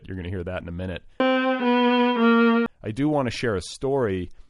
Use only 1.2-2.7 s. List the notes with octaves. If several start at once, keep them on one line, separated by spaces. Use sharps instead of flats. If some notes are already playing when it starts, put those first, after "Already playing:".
Already playing: C4
B3
A#3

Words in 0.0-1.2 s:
You're going to hear that in a minute.